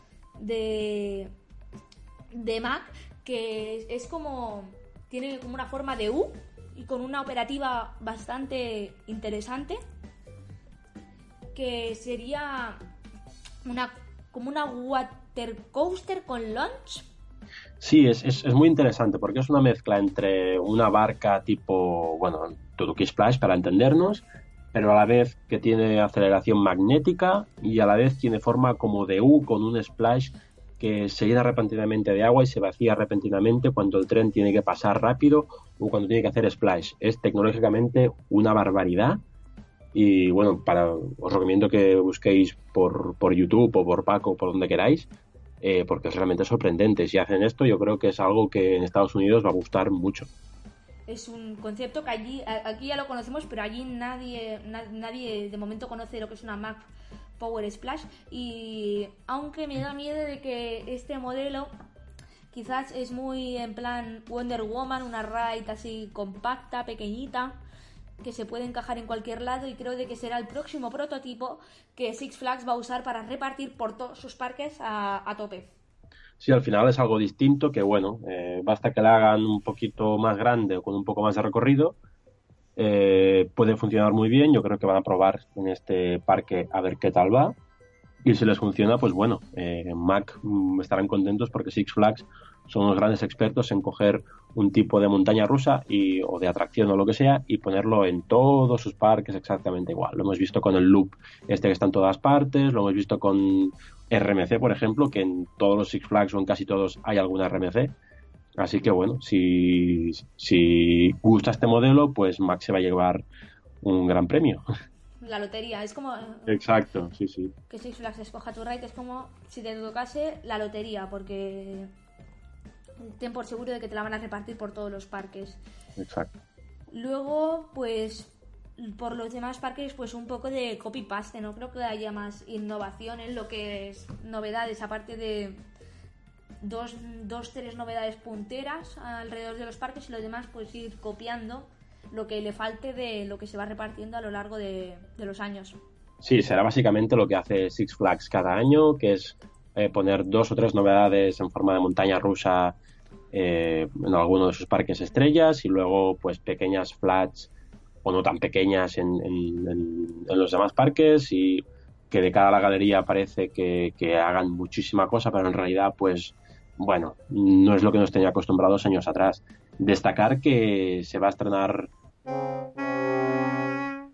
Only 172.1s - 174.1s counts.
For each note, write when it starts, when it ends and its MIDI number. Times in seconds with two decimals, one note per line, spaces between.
172.27 172.60 49
172.27 172.67 60
172.78 173.85 48
172.78 174.08 61